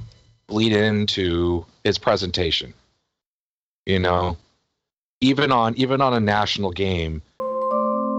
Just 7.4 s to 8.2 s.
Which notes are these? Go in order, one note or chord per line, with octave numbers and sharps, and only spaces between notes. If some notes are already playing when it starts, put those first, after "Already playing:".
Already playing: A3 C5 C6
F4
C6
A3 D5 D6
C4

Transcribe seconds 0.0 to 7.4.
bleed into his presentation. You know, even on even on a national game,